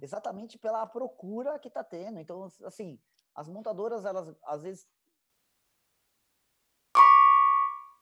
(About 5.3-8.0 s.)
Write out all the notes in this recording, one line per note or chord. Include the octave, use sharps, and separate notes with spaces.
B5 C#6 D6